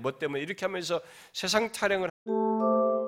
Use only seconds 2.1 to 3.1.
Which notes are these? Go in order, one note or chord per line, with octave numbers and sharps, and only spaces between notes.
A3 G4 A5
A#3 G4 C5 E5 D6